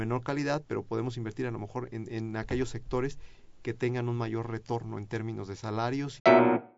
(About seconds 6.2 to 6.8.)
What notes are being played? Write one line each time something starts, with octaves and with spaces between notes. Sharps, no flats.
B1 A#2 F#3 E5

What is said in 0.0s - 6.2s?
menor calidad, pero podemos invertir a lo mejor en, en, aquellos sectores que tengan un mayor retorno en términos de salarios